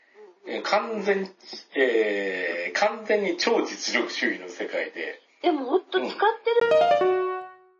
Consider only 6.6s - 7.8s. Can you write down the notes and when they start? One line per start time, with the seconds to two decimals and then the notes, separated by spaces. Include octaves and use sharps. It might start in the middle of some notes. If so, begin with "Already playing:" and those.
6.61 A#4
6.71 D#5
6.81 F5
6.91 D5
7.01 F#4